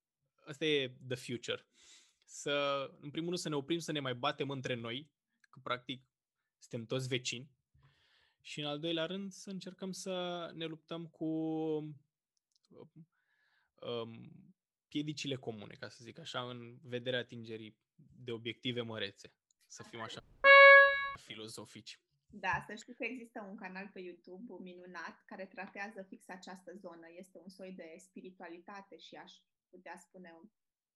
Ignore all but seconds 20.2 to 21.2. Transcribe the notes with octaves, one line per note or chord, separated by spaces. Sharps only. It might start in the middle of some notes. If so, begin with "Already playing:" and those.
C#5